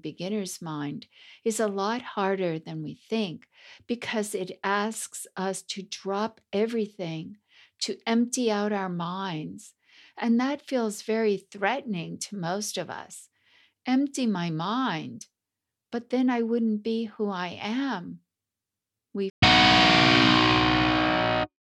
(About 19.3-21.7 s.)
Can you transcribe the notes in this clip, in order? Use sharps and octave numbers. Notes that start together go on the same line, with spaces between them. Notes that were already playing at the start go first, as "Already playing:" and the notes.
D#4 F#4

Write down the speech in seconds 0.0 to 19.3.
beginner's mind is a lot harder than we think because it asks us to drop everything, to empty out our minds. And that feels very threatening to most of us empty my mind, but then I wouldn't be who I am, we